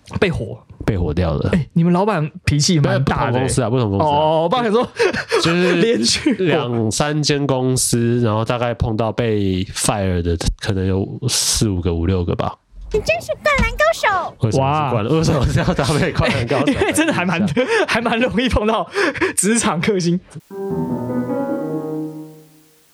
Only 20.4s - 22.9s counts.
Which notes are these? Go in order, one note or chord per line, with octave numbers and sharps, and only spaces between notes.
G3
E2
B2
B3
C#4
D#3
D#3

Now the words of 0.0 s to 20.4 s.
被火。被火掉了。哎，你们老板脾气蛮大的。不公司啊，不同公司。哦，我爸想说，就是 连续两三间公司，然后大概碰到被 fire 的，可能有四五个、五六个吧。你真是灌篮高手！哇，为什么是要搭配灌篮高手？因 为真的还蛮还蛮容易碰到职场克星。